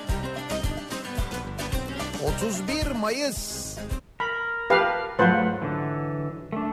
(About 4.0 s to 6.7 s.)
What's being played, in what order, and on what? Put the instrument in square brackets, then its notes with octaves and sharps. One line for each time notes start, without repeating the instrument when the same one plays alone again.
[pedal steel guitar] A#4 [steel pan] B5
[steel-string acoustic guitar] F4 A5 [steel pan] G4 B4 F5
[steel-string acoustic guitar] G#2 F#3 [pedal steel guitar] A3 F#5 [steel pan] F4 B4 C5
[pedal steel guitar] D3 E3
A3 D4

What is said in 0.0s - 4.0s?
31 Mayıs.